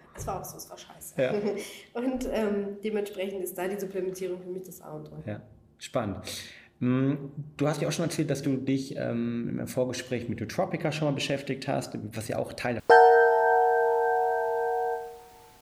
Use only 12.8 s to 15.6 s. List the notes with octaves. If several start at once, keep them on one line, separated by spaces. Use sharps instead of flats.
A#4 E5 F#5 A5 A#5 G6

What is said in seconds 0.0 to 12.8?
das war auch so, es war scheiße. Ja. Und ähm, dementsprechend ist da die Supplementierung für mich das A und O. Ja, spannend. Hm, du hast ja auch schon erzählt, dass du dich ähm, im Vorgespräch mit Utropica schon mal beschäftigt hast, was ja auch Teile